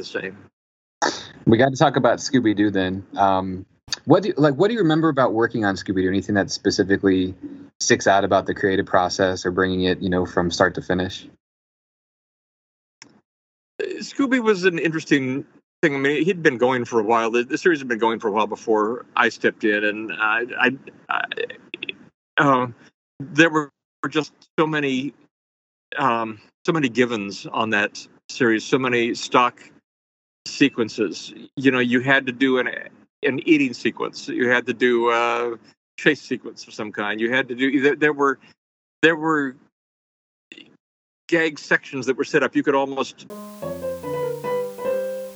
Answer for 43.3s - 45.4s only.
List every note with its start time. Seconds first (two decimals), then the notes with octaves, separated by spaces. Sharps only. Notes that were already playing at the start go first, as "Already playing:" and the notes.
Already playing: G#3
43.62 F2 C#5
43.82 C5
44.03 D3 B4
44.13 B4
44.23 A#4
44.44 G3 B4
44.78 B4
44.84 G3 C5